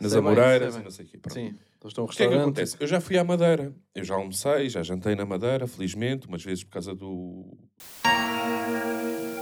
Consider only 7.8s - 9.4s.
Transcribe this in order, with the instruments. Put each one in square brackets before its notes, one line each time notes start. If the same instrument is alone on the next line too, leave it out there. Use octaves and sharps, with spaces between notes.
[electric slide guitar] A#3 [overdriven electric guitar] E4 C#5 [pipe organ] A#4 G5 [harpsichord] A#5